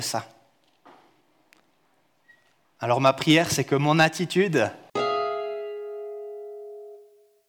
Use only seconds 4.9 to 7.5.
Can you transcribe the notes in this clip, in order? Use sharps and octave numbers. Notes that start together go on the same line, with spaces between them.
G#4 E5 F5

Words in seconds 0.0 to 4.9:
ça? Alors ma prière, c'est que mon attitude,